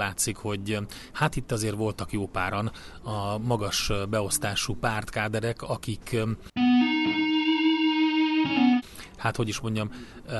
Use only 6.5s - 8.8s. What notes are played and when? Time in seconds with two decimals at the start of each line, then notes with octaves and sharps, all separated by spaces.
6.57 B3
6.81 D#4
7.07 D#4
8.45 C#4
8.56 B3